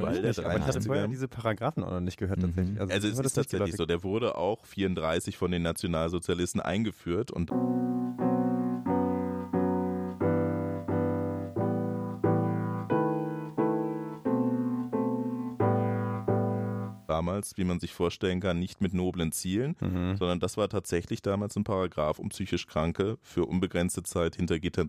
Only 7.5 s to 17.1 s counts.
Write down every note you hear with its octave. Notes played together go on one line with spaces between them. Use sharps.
B2 F#3 C4
B2 F#3 C4
F#2 F#3 B3
F#2 F#3 B3
G2 E3 B3
G2 E3 B3
A2 E3 G3 B3
A2 E3 G3 B3
D#3 A3 E4 B4
D#3 A3 E4 B4
B2 A3 C4
B2 A3 C4
A2 G3 B3
A2 G3 B3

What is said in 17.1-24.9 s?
damals, wie man sich vorstellen kann, nicht mit noblen Zielen, Mhm. sondern das war tatsächlich damals ein Paragraph, um psychisch Kranke für unbegrenzte Zeit hinter Gittern